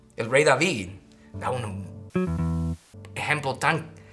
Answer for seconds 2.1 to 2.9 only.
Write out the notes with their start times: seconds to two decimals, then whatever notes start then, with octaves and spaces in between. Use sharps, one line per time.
2.16 F#3
2.27 E2
2.39 E2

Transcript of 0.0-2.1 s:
El rey David da un